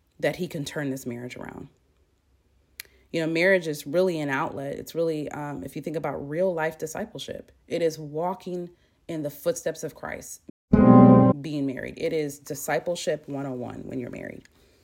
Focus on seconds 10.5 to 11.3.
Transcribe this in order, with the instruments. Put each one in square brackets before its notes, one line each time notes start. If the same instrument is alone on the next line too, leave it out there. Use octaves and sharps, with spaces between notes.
[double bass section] B1 G3 C4 [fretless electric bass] G#3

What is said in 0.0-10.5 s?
that he can turn this marriage around? You know, marriage is really an outlet. It's really, um, if you think about real life discipleship, it is walking in the footsteps of Christ,